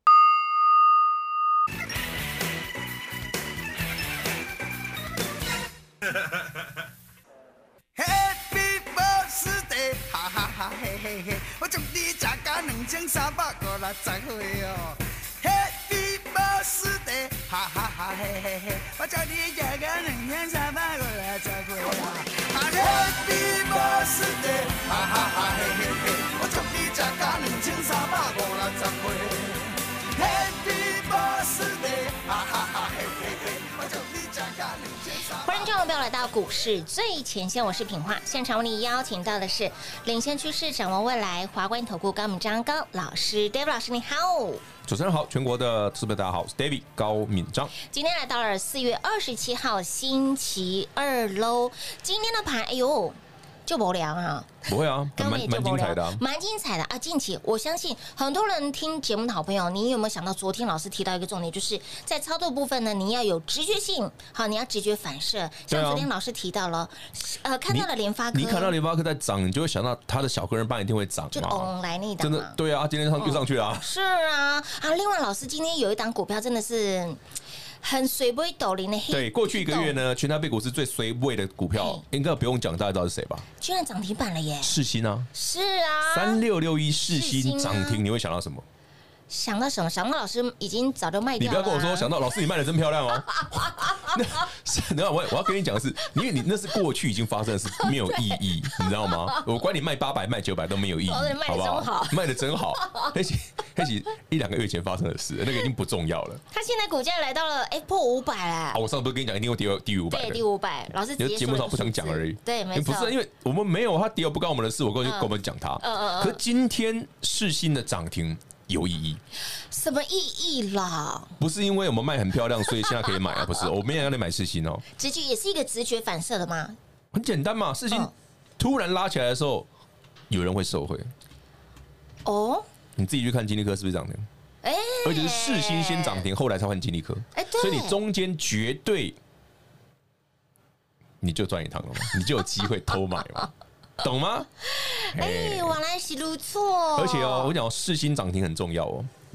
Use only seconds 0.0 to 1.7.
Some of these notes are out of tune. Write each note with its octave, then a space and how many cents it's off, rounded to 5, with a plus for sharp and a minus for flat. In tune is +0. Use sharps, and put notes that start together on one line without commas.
D#6 -20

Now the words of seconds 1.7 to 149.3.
千三百五十岁哦！Happy birthday，哈哈哈嘿嘿嘿，我祝你食甲两千三百五十 岁啊！Happy birthday，哈哈哈嘿嘿嘿，我祝你食甲两千三百五六十岁 三百。欢迎各位朋友来到股市最前线，我是品化，现场为你邀请到的是 领先趋势、掌握未来华冠投顾高敏章高老师，David 老师你好，主持人好，全国的资本大家好，我是 David 高敏章，今天来到了四月二十七号星期二喽，今天的盘，哎呦。就无聊啊？不会啊，蛮蛮精彩的，蛮精彩的啊！近期我相信很多人听节目的好朋友，你有没有想到昨天老师提到一个重点，就是在操作部分呢，你要有直觉性，好，你要直觉反射。像昨天老师提到了，呃，看到了联发科，你看到联发科在涨，你就会想到他的小个人班一定会涨，就咚来那一档，真的对啊，今天上又上去了，是啊啊！另外，老师今天有一档股票真的是。很随波抖零的黑，对，过去一个月呢，全台北股市最随位的股票，应该不用讲，大家知道是谁吧？居然涨停板了耶！世新啊，是啊，三六六一世新涨停，你会想到什么？想到什么？想到老师已经早就卖掉了。你不要跟我说，想到老师你卖的真漂亮哦。那等下我我要跟你讲的是，因为你那是过去已经发生的事，没有意义，你知道吗？我管你卖八百卖九百都没有意义，好不好？卖的真好，而且开始一两个月前发生的事，那个已经不重要了。它现在股价来到了哎破五百了啊！我上次不是跟你讲一定会跌低于五百？对，低五百。老师，节目上不想讲而已。对，没错。不是因为我们没有他跌，不关我们的事。我跟我们讲他。嗯嗯嗯。可是今天世新的涨停有意义？什么意义啦？不是因为我们卖很漂亮，所以现在可以买啊？不是， 我们也让你买世新哦。直觉也是一个直觉反射的吗？很简单嘛，世新突然拉起来的时候，有人会受贿。哦。你自己去看金立科是不是涨停？哎，而且是世新先涨停，后来才换金立科。哎，所以你中间绝对你就赚一趟了嘛，你就有机会偷买嘛，懂吗？哎，往来是如错。而且哦，我讲世新涨停很重要哦。